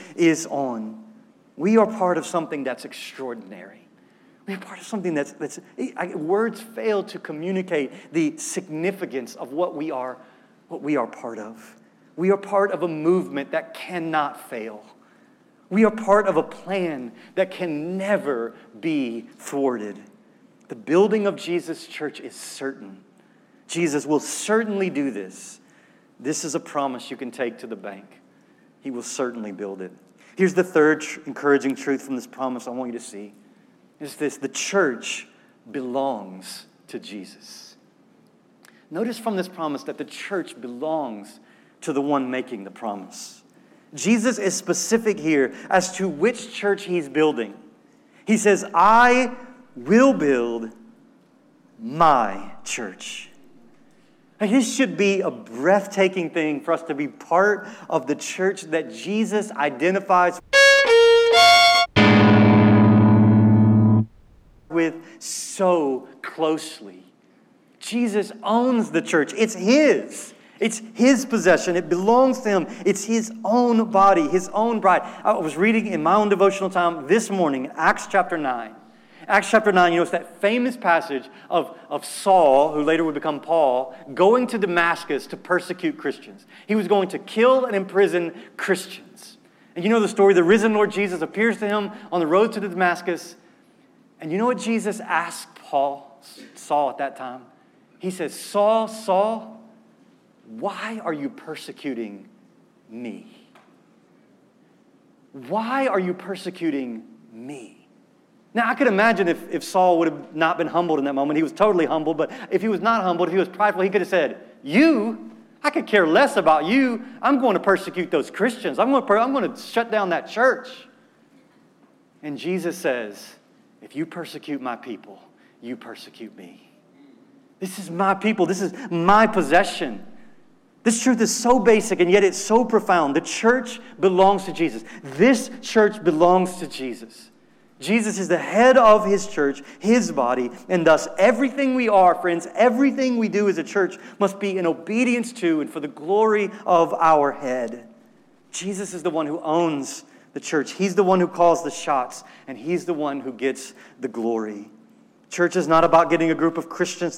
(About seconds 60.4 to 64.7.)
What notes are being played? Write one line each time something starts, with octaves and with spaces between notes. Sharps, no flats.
C#5
A#4
F5 C#6
A2 G#3 B3 D4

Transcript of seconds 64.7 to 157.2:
with so closely. Jesus owns the church. It's His. It's His possession. It belongs to Him. It's His own body, His own bride. I was reading in my own devotional time this morning, Acts chapter 9. Acts chapter 9, you know, it's that famous passage of, of Saul, who later would become Paul, going to Damascus to persecute Christians. He was going to kill and imprison Christians. And you know the story the risen Lord Jesus appears to him on the road to Damascus. And you know what Jesus asked Paul, Saul at that time? He says, Saul, Saul, why are you persecuting me? Why are you persecuting me? Now, I could imagine if, if Saul would have not been humbled in that moment. He was totally humbled, but if he was not humbled, if he was prideful, he could have said, You? I could care less about you. I'm going to persecute those Christians. I'm going to, I'm going to shut down that church. And Jesus says, If you persecute my people, you persecute me. This is my people. This is my possession. This truth is so basic and yet it's so profound. The church belongs to Jesus. This church belongs to Jesus. Jesus is the head of his church, his body, and thus everything we are, friends, everything we do as a church must be in obedience to and for the glory of our head. Jesus is the one who owns the church. He's the one who calls the shots, and he's the one who gets the glory. Church is not about getting a group of Christians